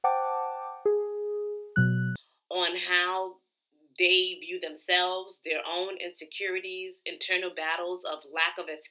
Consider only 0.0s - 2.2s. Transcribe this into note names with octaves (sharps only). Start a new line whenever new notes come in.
C5 F#5 G5 A5 D6
G#4
B2 F#3 F#6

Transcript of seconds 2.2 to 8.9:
on how they view themselves, their own insecurities, internal battles of lack of